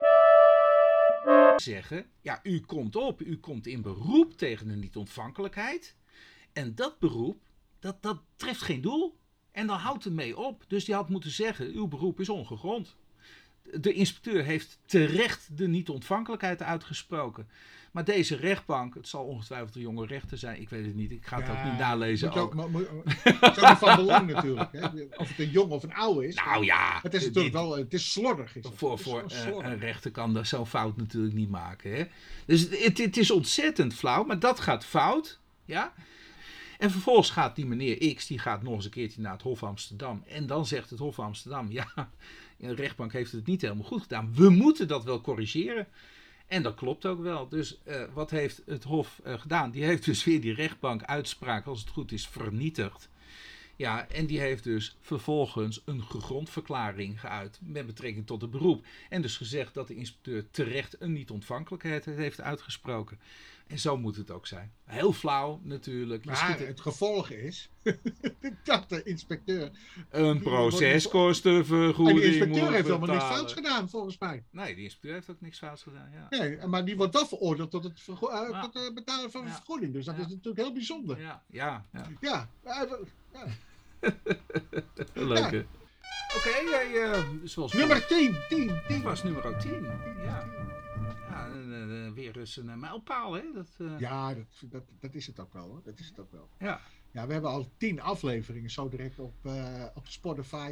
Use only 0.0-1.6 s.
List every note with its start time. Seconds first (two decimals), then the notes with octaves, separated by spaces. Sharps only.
0.02 D5 E5
1.27 D4 C5 C#5 D#5 E5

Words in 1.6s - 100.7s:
zeggen: ja, u komt op, u komt in beroep tegen de niet-ontvankelijkheid. En dat beroep, dat, dat treft geen doel. En dan houdt het mee op. Dus die had moeten zeggen: uw beroep is ongegrond. De inspecteur heeft terecht de niet-ontvankelijkheid uitgesproken. Maar deze rechtbank, het zal ongetwijfeld een jonge rechter zijn, ik weet het niet, ik ga het ook niet nalezen. Ook. ook, maar- Het is ook van belang natuurlijk. Hè? Of het een jong of een oude is. Nou ja, Het is natuurlijk dit- wel, het is slordig. Is het. Voor, Het is voor eh, slordig. een rechter kan dat zo'n fout natuurlijk niet maken. Hè? Dus het, het, het is ontzettend flauw, maar dat gaat fout. Ja? En vervolgens gaat die meneer X, die gaat nog eens een keertje naar het Hof Amsterdam. En dan zegt het Hof Amsterdam, ja, de rechtbank heeft het niet helemaal goed gedaan. We moeten dat wel corrigeren. En dat klopt ook wel. Dus eh, wat heeft het Hof eh, gedaan? Die heeft dus weer die rechtbank uitspraak, als het goed is, vernietigd. Ja, en die heeft dus vervolgens een gegrondverklaring geuit met betrekking tot het beroep. En dus gezegd dat de inspecteur terecht een niet-ontvankelijkheid heeft uitgesproken. En zo moet het ook zijn. Heel flauw natuurlijk. Je Maar het gevolg is dat de inspecteur. een proceskostenvergoeding En die inspecteur moet heeft helemaal niks fouts gedaan, volgens mij. Nee, die inspecteur heeft ook niks fouts gedaan. Ja. Nee, maar die wordt wel veroordeeld tot het, vergo- eh, tot het betalen van een Ja. vergoeding. Dus dat Ja. is natuurlijk heel bijzonder. Ja, ja, ja. Ja, eh, ja. leuk hè. Oké, jij, eh, zoals nummer 10, 10, Dat 10. was nummer 10. Ja, eh, weer eens een eh, mijlpaal hè. Dat, eh, Ja, dat, dat, dat is het ook wel hoor. Dat is het ook wel. ja. Ja, we hebben al 10 afleveringen zo direct op, op Spotify